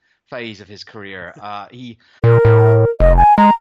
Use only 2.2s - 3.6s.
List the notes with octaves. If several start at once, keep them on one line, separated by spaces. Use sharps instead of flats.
A#2 A#4
A2
F1 D#5
G#5
G#3 A#5